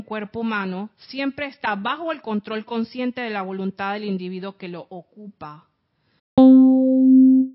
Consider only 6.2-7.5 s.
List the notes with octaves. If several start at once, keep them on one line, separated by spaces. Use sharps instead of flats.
C4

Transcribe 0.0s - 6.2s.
cuerpo humano siempre está bajo el control consciente de la voluntad del individuo que lo ocupa.